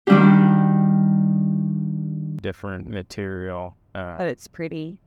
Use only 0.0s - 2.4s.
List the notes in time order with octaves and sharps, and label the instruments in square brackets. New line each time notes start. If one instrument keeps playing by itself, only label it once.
[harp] D#3 G3 D4 G4